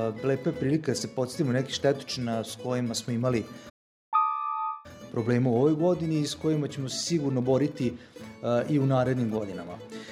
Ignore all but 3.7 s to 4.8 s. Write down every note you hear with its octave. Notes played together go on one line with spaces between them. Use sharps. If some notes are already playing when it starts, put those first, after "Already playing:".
A5 D6 D#6